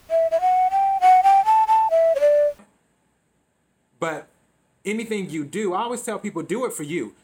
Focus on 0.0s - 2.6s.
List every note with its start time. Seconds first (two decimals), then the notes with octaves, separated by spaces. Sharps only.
0.11 E5
0.31 E5
0.41 F#5
0.71 G5
1.01 F#5
1.23 G5
1.45 A5
1.68 A5
1.91 E5
2.15 C#5
2.20 D5